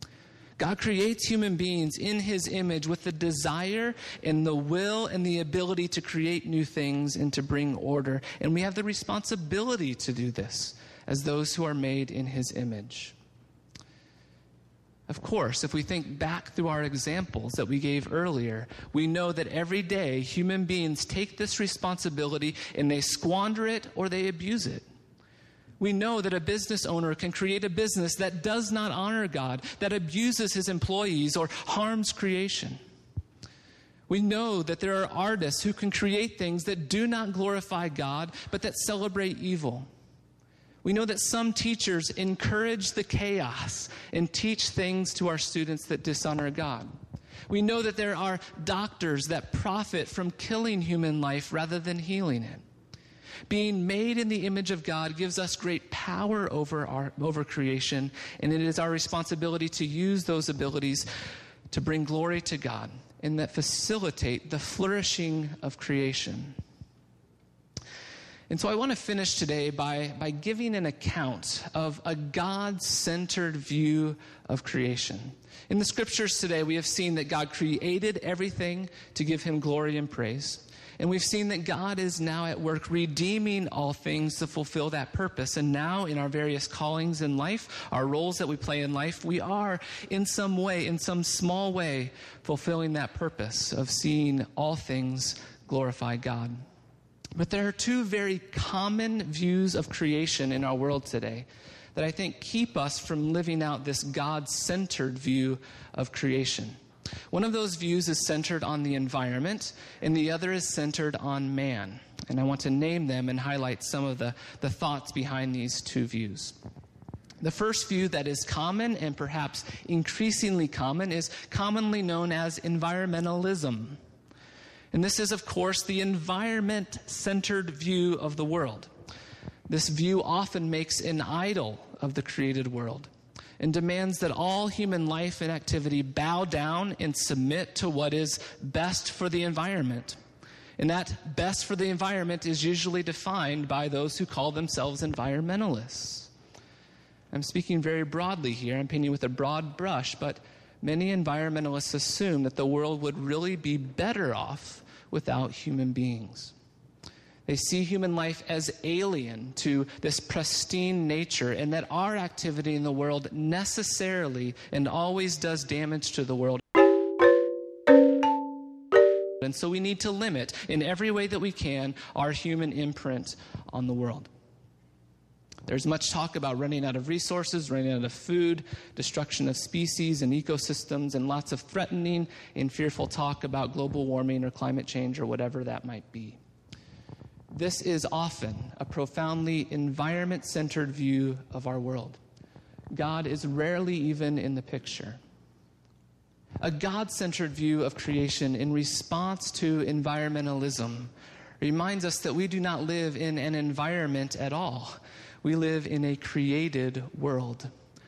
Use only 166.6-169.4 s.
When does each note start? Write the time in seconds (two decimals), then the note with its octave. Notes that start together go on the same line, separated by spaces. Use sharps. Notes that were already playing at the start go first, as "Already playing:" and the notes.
166.75 E4 G4 C#5 G#5
167.19 F4 B4 C#5
167.87 C#4 B4 C5 D5
168.23 A5
168.92 G4 A#4 D5